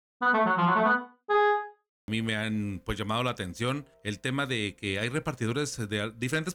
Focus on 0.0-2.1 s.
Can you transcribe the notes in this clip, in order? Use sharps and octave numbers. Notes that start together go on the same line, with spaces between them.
B3
A3
F#3
F3
F#3
A3
B3
G#4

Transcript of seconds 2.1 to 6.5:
mí me han pues llamado la atención, el tema de que hay repartidores de diferentes